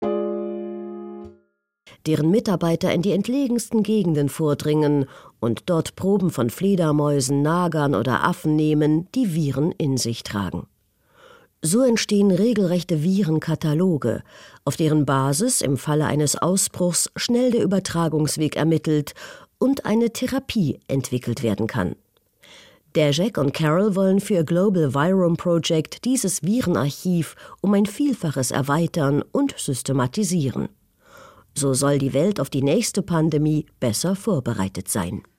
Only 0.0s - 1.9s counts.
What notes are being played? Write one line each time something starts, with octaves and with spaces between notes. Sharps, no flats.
G#3 F4 G#4 D5